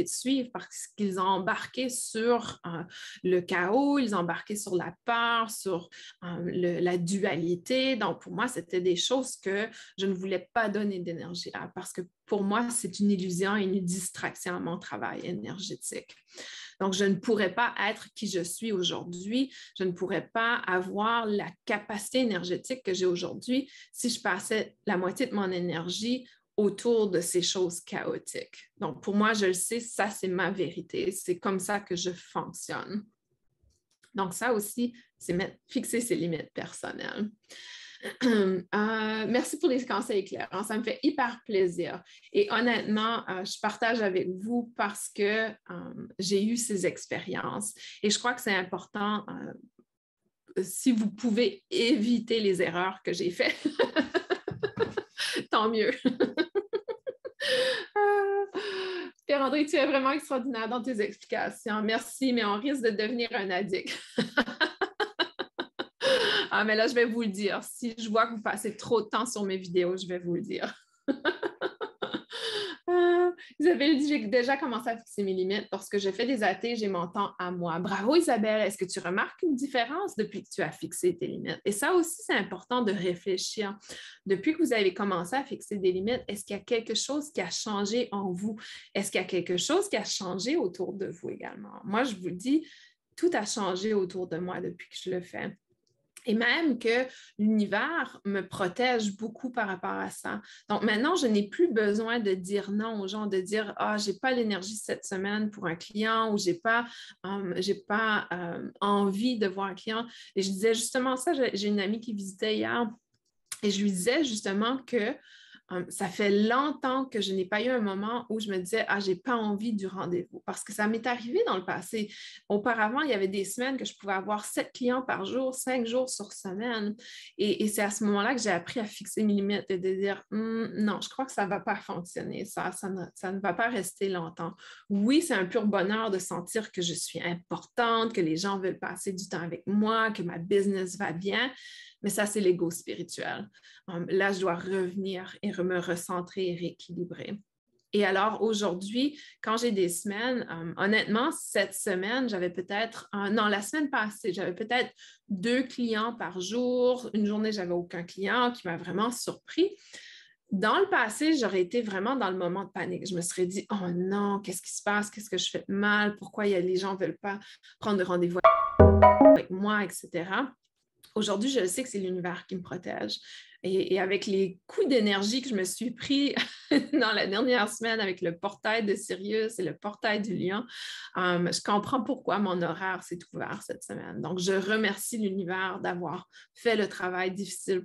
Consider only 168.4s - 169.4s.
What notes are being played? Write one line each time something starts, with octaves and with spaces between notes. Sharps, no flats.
E5 C#6 D6 F6
F2 G#3 G4 B4
D#5 E5 F#5 B5 C#7
C#4 D#5